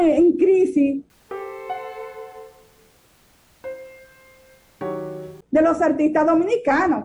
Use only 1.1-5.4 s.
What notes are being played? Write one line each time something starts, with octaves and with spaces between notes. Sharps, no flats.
G4 A4 C5
F#5
C5
D#3 F#3 F#4 G4 C#5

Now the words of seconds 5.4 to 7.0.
de los artistas dominicanos.